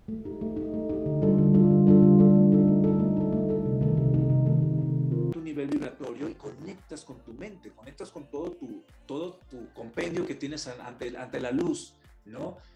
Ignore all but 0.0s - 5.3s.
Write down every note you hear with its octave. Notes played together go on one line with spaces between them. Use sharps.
A3
D#4 G4
A3
D#4 G4
A3
D#4 G4
D3
G3 D4 F4 A4
D3
G3 D4 F4 A4
D3
G3 D4 F4 A4
D3
G3 D4 F4 A4
A3
D#4 A4
A3
D#4 A4
A3
D#4 A4
A3
D#4 A4
C3
D#3 A3 D#4 A4
C3
D#3 A3 D#4 A4
C3
D#3 A3 D#4 A4
C3
D#3 A3 D#4 A4
A3
C4 F4 A#4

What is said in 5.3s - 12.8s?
tu nivel vibratorio y conectas con tu mente, conectas con todo tu, todo tu compendio que tienes ante, ante la luz, ¿no?